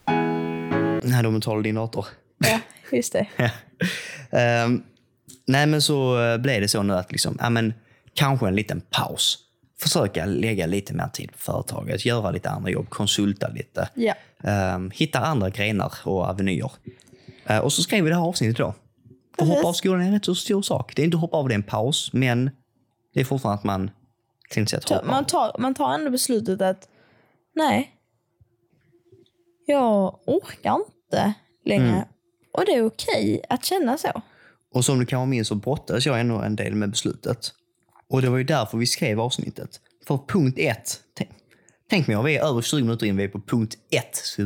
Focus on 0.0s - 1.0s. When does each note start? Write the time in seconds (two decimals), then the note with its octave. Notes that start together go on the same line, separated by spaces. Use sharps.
0.08 E3 G#3 B3 G#5
0.71 A2 E3 G#3 C#4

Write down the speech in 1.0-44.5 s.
nej, de betalar din dator. Ja, just det. Ehm, nej, men så eh, blev det så nu att liksom, ja, men, kanske en liten paus. Försöka lägga lite mer tid på företaget, göra lite andra jobb, konsulta lite. Ja. Ehm, hitta andra grenar och avenyer. Eh, och så skrev vi det här avsnittet då. Precis. hoppa av skolan är en rätt så stor sak. Det är inte att hoppa av, det är en paus, men det är fortfarande att man till sätt hoppar. Man tar, man tar ändå beslutet att nej, jag orkar inte längre. Mm. Och det är okej att känna så. Och som du kanske minns så brottades jag ändå en del med beslutet. Och det var ju därför vi skrev avsnittet. För punkt ett, tänk, tänk mig, vi är över 20 minuter in, vi är på punkt ett, så vi